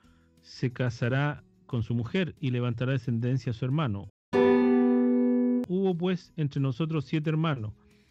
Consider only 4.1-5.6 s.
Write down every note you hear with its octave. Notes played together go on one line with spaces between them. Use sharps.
B3 G4 A4 B4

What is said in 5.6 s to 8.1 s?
Hubo pues entre nosotros siete hermanos.